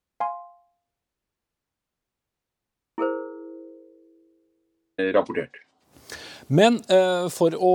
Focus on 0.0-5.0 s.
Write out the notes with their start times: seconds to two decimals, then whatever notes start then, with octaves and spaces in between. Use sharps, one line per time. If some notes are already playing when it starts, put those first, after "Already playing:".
0.20 F5 G#5 C6
2.98 E4 G#4 A#4 C5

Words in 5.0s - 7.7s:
rapportert. Men eh, for å